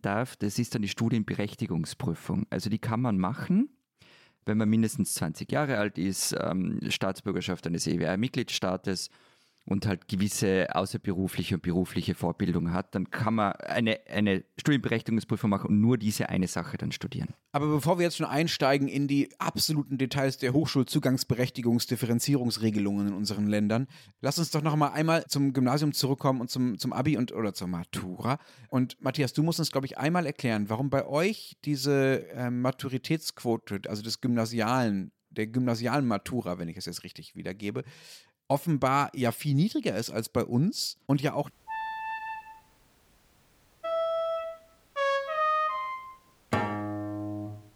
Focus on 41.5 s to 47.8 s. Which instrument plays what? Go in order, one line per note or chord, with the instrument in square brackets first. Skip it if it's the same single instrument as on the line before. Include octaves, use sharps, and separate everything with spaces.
[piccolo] A5
[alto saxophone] E5
[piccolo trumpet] C#5
D#5
C6
[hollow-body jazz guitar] G#2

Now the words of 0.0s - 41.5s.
darf. Das ist dann die Studienberechtigungsprüfung. Also die kann man machen, wenn man mindestens 20 Jahre alt ist, ähm, Staatsbürgerschaft eines EWR-Mitgliedstaates und halt gewisse außerberufliche und berufliche Vorbildung hat, dann kann man eine, eine Studienberechtigungsprüfung machen und nur diese eine Sache dann studieren. Aber bevor wir jetzt schon einsteigen in die absoluten Details der Hochschulzugangsberechtigungs-Differenzierungsregelungen in unseren Ländern, lass uns doch noch mal einmal zum Gymnasium zurückkommen und zum, zum Abi und oder zur Matura. Und Matthias, du musst uns, glaube ich, einmal erklären, warum bei euch diese äh, Maturitätsquote, also des Gymnasialen, der gymnasialen Matura, wenn ich es jetzt richtig wiedergebe, offenbar ja viel niedriger ist als bei uns und ja auch